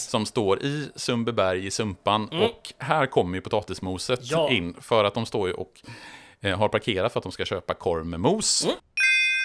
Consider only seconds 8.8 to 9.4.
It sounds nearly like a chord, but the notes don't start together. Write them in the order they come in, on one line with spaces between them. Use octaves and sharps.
D#7 G6 C7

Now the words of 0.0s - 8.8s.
Som står i Sundbyberg i Sumpan. Och här kommer ju potatismoset Ja. in. För att de står ju och eh, har parkerat för att de ska köpa korv med mos.